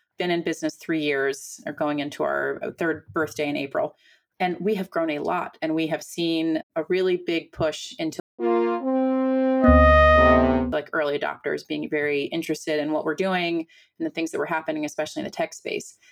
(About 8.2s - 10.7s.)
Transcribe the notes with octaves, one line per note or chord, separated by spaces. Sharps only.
A#3 F4
C4
D2 B3 D#5
E2 A2 C3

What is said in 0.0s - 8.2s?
been in business three years or going into our third birthday in April. And we have grown a lot and we have seen a really big push into